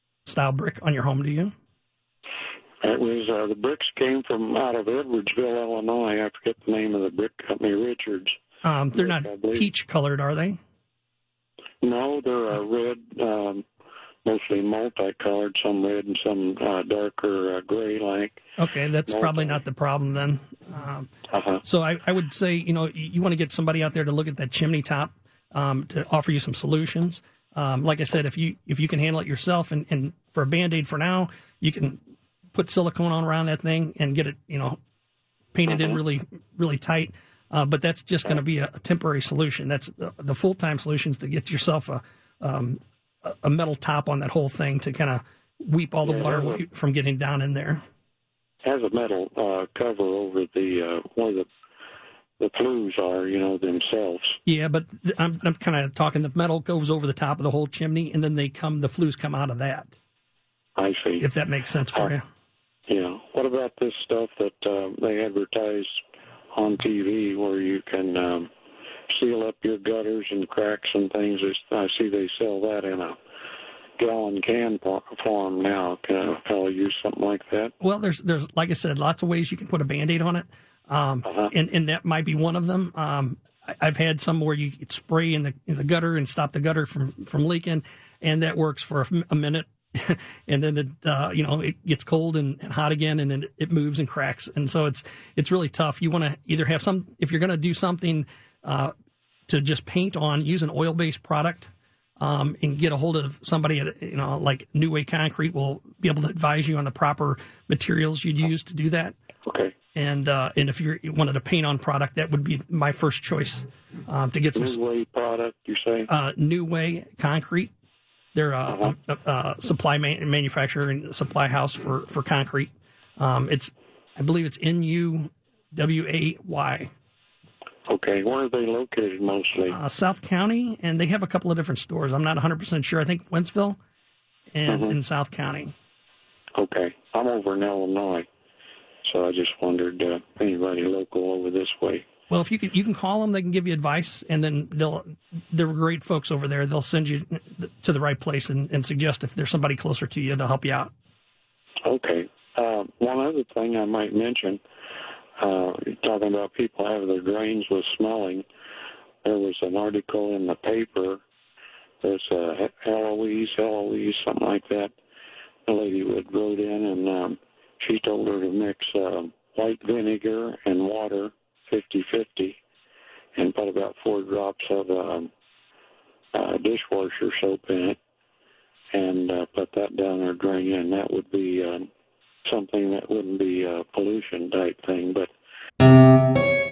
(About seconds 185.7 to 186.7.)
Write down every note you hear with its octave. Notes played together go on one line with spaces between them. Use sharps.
C3
C#5